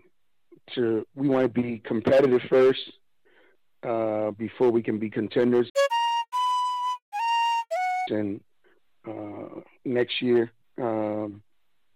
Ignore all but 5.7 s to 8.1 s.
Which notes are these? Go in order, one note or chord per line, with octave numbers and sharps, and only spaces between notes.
C#5
A#5
B5
G#5
A#5
E5
F#5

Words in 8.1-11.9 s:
And uh, next year, um,